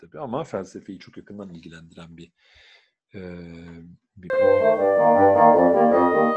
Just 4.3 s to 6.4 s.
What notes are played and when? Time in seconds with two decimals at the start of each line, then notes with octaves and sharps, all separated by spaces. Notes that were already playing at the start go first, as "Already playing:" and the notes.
Already playing: C5
4.40 G2
4.59 D#3 A3
4.77 G2 D5
4.96 D#3 A#3
5.15 G2
5.34 D#3 A#3
5.53 F2
5.73 D#3 G3 A#3
5.91 F2 D#5
6.11 D#3 G3 A#3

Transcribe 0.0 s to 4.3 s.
tabii ama felsefeyi çok yakından ilgilendiren bir bir